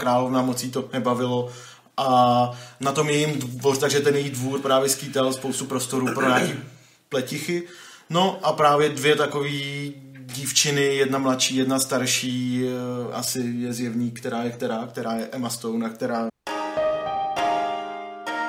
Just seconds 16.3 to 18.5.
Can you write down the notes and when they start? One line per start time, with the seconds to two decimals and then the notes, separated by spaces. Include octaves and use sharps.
16.47 G#3 D#4 G4
16.77 D#5
17.06 G5
17.36 G#3 D#4 G4 F5
18.27 A#3 D#4 A#4